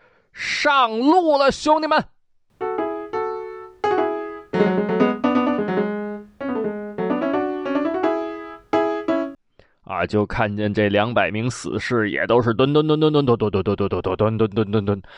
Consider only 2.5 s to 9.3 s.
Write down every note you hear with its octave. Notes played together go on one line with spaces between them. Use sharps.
F#4 A4
E4 G#4
F#4 A4
G#4
F#4
E4 G#4
F#3 A3
G#3
F#3
G#3
F#3 A3
G#3 B3
B3 D4
B3 D4
B3 D4
G#3
F#3
G#3
C#4
B3
A3
G#3
F#3 A3
B3 D4
C#4 E4
D4 F#4
C#4
D4
E4
F#4
E4 G#4
E4 G#4
C#4 E4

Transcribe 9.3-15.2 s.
啊，就看见这两百名死士也都是吨吨吨吨吨吨吨吨吨吨吨吨吨吨吨吨